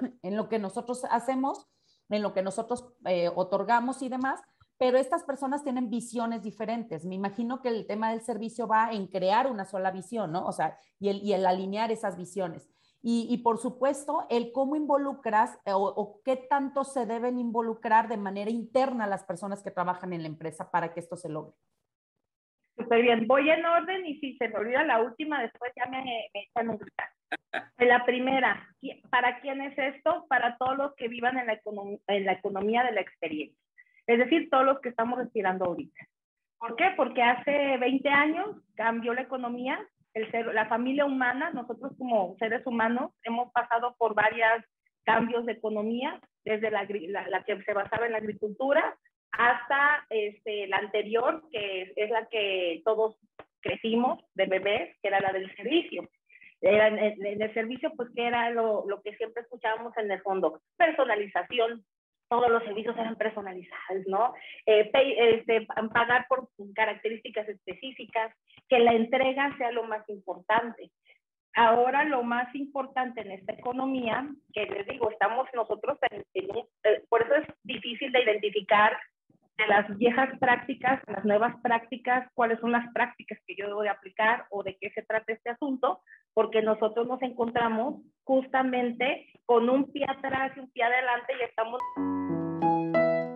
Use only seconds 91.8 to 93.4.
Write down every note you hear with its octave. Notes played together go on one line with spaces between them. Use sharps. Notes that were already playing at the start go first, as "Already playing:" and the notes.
Already playing: B5
F#2
E3
E3 G#5
B3 E5